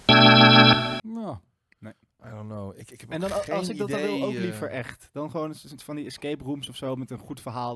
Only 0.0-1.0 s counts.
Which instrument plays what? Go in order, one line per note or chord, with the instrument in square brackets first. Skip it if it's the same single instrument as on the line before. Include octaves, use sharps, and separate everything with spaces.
[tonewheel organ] B2 A3 D4 G5 E6 G#6